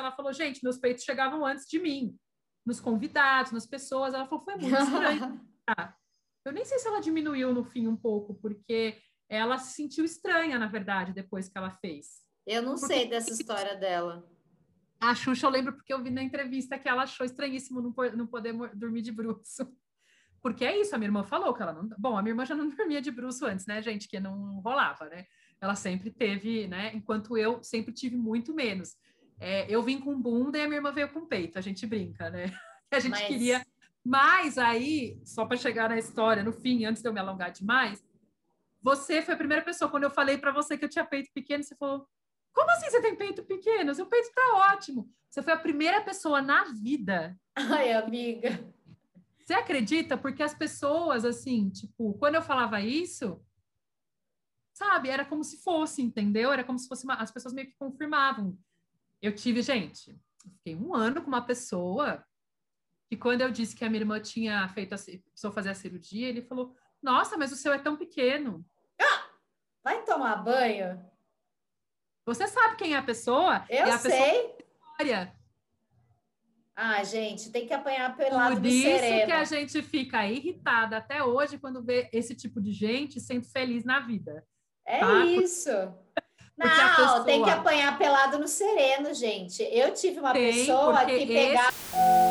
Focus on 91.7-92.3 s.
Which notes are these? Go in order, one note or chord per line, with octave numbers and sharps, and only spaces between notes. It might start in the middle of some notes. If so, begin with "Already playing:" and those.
F2 F3 A3 F#5